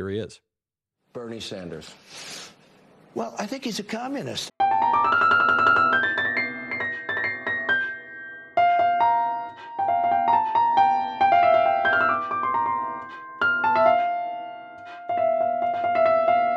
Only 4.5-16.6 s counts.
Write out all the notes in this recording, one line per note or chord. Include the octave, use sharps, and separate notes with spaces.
G5
A5
A#5
D6
E6
F6
E6
F6
E6
F6
E6
F6
E6
G6
A6
A6
A#6
C7
C7
A#6
A6
A#6
C7
A#6
G6
F5
F5
A#5
G5
F5
F5
G5
A#5
A5
A#5
G5
G5
F5
E5
F5
G5
G6
F6
E6
D6
D6
C6
A#5
C6
F6
A5
E5
F5
F5
E5
F5
F5
F5
F5
E5
E5
F5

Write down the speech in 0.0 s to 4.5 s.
Here he is. Bernie Sanders. Well, I think he's a communist.